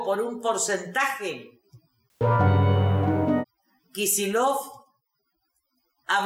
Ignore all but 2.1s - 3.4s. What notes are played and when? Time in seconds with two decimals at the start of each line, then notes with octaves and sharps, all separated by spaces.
2.21 A#2 A#4 B4 D5
2.39 G2 C#3 F#3 F#5
3.03 D#4 F#5
3.27 B3 D4 D#5